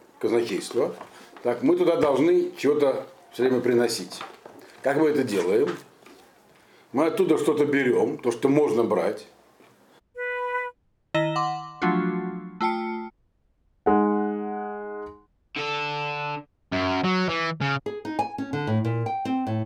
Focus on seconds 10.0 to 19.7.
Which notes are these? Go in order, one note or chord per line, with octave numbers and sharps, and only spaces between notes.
B4
D#3 E4 D#5 A#6 E7 G7
F#5 C6 D6
F3 F#3 A3 D4 F4 F#4
A3 F4 G5 A5 C#7
G#3 D#4 F#5
D3 A4
F#2
F#3
E3
C#3
G#4
D#4
G#5
C#4
D3
A2
A#2
G5
C4
A2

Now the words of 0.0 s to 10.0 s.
казначейства, так мы туда должны чего-то все время приносить. Как мы это делаем? Мы оттуда что-то берем, то, что можно брать,